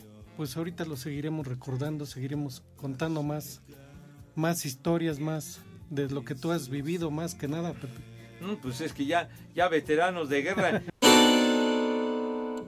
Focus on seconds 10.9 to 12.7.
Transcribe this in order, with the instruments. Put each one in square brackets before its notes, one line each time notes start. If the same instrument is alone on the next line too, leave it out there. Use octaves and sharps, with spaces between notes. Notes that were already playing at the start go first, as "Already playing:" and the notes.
[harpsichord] B3 C4 D4 D#4 F#4 A4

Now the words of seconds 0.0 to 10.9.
pues ahorita lo seguiremos recordando, seguiremos contando más, más historias, más de lo que tú has vivido, más que nada, Pepe. Mm, Pues es que ya, ya veteranos de guerra.